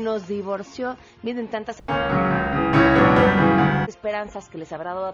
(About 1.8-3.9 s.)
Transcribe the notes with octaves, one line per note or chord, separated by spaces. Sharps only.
C#2 A#3 C#4
C#3 F#3
C#2
C#3 E3
C#2 C#4 E4
B2 F#3 B3 D4
F#2 G3 B3
C#3 E3
D2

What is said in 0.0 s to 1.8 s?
nos divorció. Miren tantas